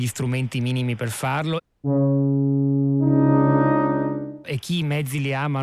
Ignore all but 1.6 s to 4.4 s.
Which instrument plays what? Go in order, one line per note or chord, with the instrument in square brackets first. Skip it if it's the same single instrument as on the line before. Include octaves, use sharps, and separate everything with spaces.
[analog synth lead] C#3
[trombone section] C#2 D4 D#4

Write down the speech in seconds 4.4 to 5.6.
e chi i mezzi li ha ma